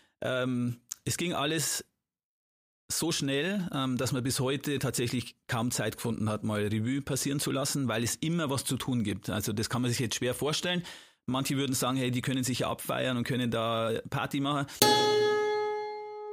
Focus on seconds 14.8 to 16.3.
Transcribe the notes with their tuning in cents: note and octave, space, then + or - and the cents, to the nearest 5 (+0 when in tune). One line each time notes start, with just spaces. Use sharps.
G#4 +25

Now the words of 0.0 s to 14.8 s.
ähm, es ging alles so schnell, ähm, dass man bis heute tatsächlich kaum Zeit gefunden hat, mal Revue passieren zu lassen, weil es immer was zu tun gibt. Also das kann man sich jetzt schwer vorstellen. Manche würden sagen, hey, die können sich ja abfeiern und können da Party machen.